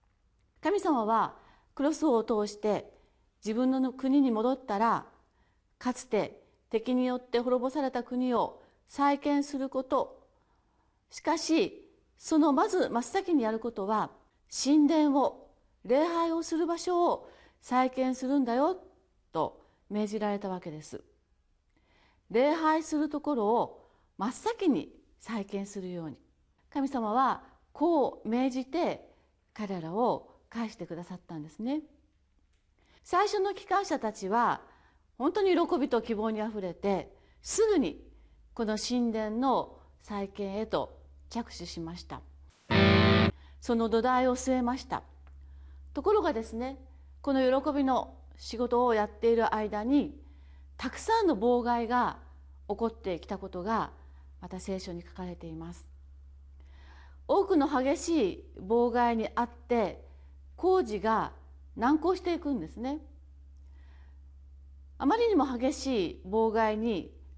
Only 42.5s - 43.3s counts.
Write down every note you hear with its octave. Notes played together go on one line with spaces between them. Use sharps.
F#2 A2 E3 G3